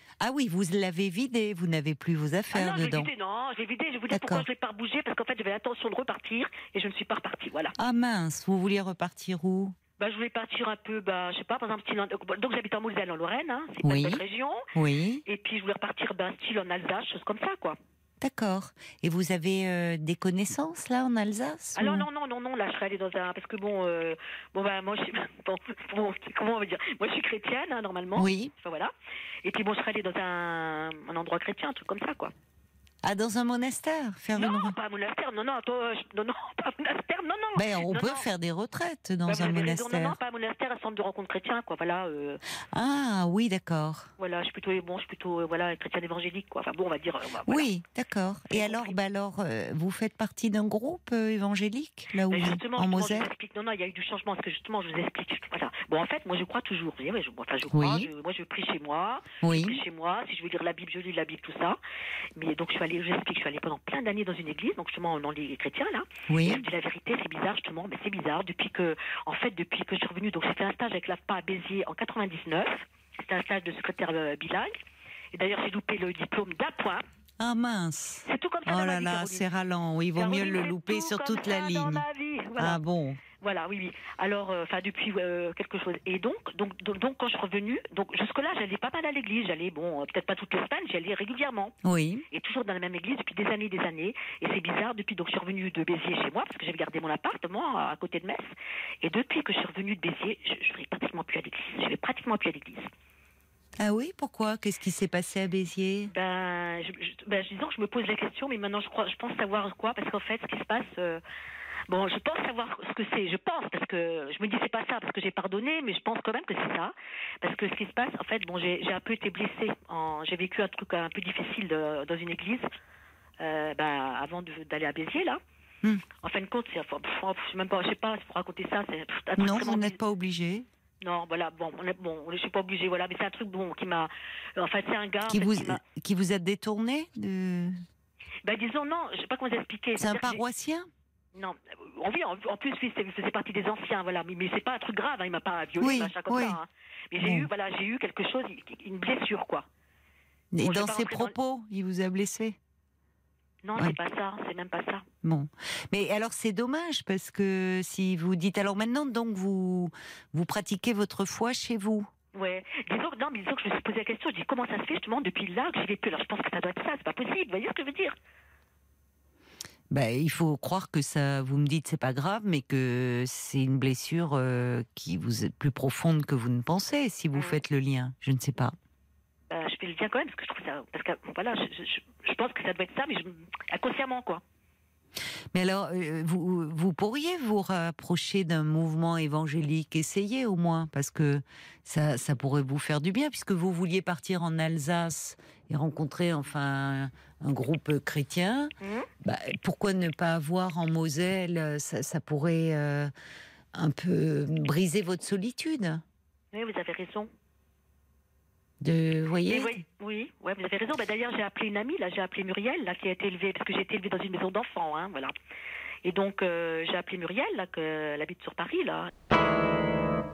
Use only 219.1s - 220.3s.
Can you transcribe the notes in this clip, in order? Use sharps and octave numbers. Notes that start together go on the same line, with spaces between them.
D2 D#3 E3 G#3 E4